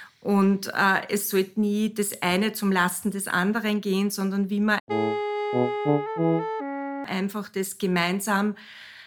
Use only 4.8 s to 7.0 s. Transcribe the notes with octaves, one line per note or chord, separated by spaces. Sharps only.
A2 G#4
B2
D3
A4
E3 G#4
A4
C#4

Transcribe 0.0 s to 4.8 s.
Und äh, es sollte nie das eine zum Lasten des anderen gehen, sondern wie man